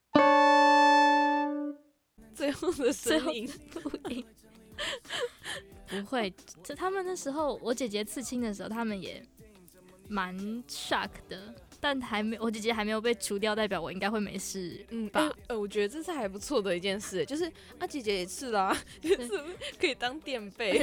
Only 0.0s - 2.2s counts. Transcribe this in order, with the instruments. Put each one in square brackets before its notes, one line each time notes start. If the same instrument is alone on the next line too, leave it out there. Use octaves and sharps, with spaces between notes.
[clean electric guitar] D4 C#5 [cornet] A5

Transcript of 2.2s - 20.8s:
最后的声音录音？不会，就他们那时候，我姐姐刺青的时候，他们也 蛮 shock 的。但还没，我姐姐还没有被除掉，代表我应该会没事，嗯吧？呃，我觉得这是还不错的一件事，就是啊，姐姐也刺了，就是可以当垫背。